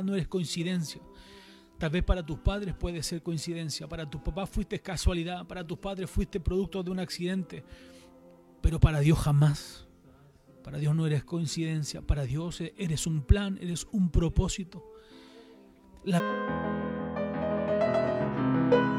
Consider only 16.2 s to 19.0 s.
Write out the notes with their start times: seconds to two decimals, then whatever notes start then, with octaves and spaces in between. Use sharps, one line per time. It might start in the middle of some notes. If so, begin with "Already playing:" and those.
Already playing: G#3 C5
16.30 B3
16.48 E2
16.64 G#3
16.82 B3
16.98 E2
17.16 G#3 D5
17.34 E2
17.42 D#5
17.50 G#3
17.57 D5
17.68 G#3 D#5
17.81 E5
17.86 B2
17.94 E5
18.03 B2 D#5
18.20 C#2
18.37 C3
18.54 E3
18.72 G#3 B4